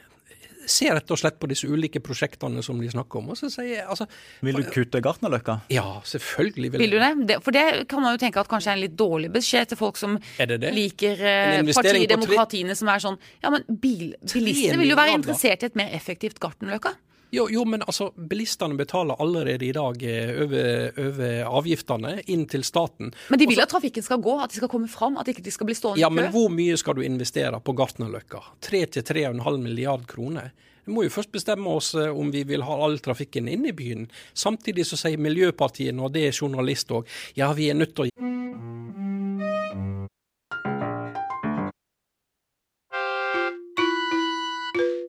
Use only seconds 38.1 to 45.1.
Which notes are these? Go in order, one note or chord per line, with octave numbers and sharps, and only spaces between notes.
B3
A#2
G3
D#5
G2
F6
C#2
A#1
G5
C6
D2
G1
G4 C5 F5
F4
E4 F4 B5 C#6 F#6
E4
F4 B4